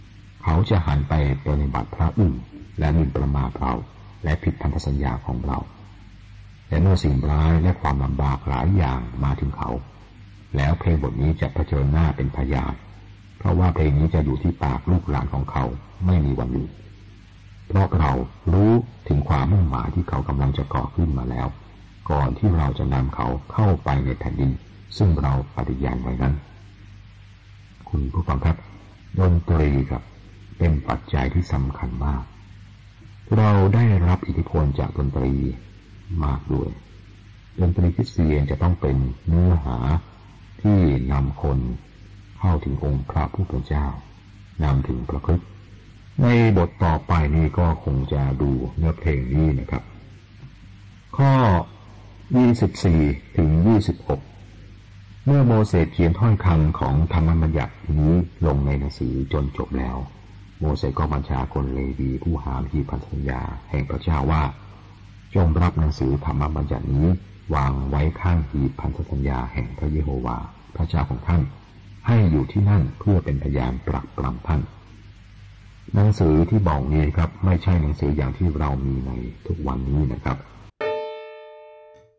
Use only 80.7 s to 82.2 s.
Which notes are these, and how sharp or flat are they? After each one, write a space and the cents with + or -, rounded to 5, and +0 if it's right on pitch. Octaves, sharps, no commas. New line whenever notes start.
A4 +0 D#5 -45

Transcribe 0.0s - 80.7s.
เขาจะหันไปปฏิบัติพระอื่นและมินประมาทเราและผิดพันธสัญญาของเราและเมื่อสิ่งร้ายและความลำบากหลายอย่างมาถึงเขาแล้วเพลงบทนี้จะเผชิญหน้าเป็นพยานเพราะว่าเพลงนี้จะอยู่ที่ปากลูกหลานของเขาไม่มีวันหยุดเพราะเรารู้ถึงความมุ่งหมายที่เขากำลังจะก่อขึ้นมาแล้วก่อนที่เราจะนำเขาเข้าไปในแผ่นดินซึ่งเราปฏิญาณไว้นั้นคุณผู้ฟังครับดนตรีครับเป็นปัจจัยที่สำคัญมากเราได้รับอิทธิพลจากดนตรีมากด้วยดนตรีคริสเตียนจะต้องเป็นเนื้อหาที่นำคนเข้าถึงองค์พระผู้เป็นเจ้านำถึงพระคริสต์ในบทต่อไปนี้ก็คงจะดูเนื้อเพลงนี้นะครับข้อ 24 ถึง 26 เมื่อโมเสสเขียนถ้อยคำของธรรมบัญญัตินี้ ลงในหนังสือจนจบแล้วโมเสสก็บัญชาคนเลวีผู้หามที่พันธัญญาแห่งพระเจ้าว่าจงรับหนังสือธรรมบัญญัตินี้วางไว้ข้างหีบพันธสัญญาแห่งพระเยโฮวาพระเจ้าของท่านให้อยู่ที่นั่นเพื่อเป็นพยานปรักปรำท่านหนังสือที่บอกนี้ครับ ไม่ใช่หนังสืออย่างที่เรามีในทุกวันนี้นะครับ